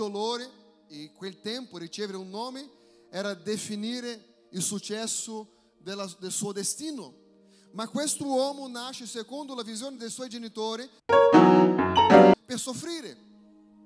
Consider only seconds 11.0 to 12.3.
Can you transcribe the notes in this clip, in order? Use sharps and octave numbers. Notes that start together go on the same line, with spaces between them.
A#4 C#5
E3 F#3 B3 D#4
F#2
A4 A#5 F#7
F#3 G3 B3 D4 D5 F5